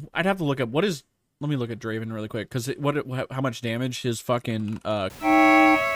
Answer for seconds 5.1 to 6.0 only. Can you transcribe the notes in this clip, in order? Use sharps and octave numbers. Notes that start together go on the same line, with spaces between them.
D#4 C#5 E5 G5